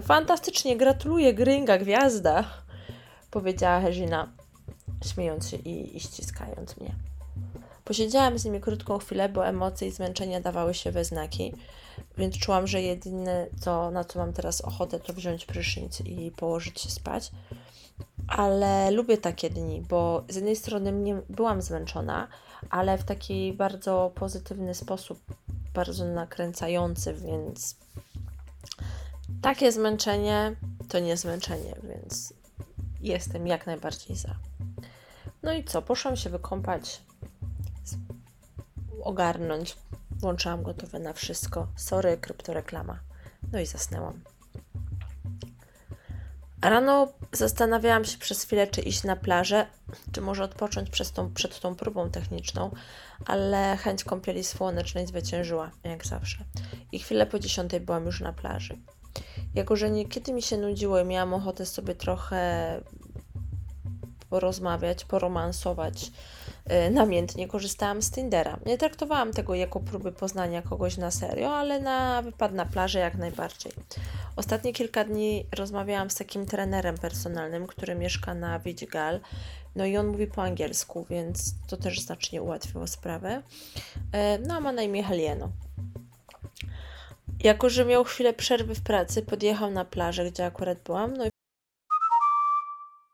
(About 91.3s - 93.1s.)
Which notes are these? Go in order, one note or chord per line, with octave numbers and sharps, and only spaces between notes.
D#6
E6
A#5
D6